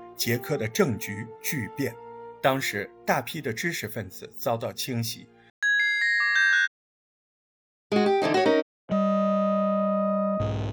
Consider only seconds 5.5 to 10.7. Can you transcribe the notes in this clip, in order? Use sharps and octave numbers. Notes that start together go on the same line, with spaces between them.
G#6
C7
A#6
D6
G6
F#6
G#3 F#4
G4
D3 E3 F3 D#4
F#4 C#5
C#4 D#4 A#4
G3 D#5
B1 G#2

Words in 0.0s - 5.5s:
捷克的政局巨变。当时，大批的知识分子遭到清洗，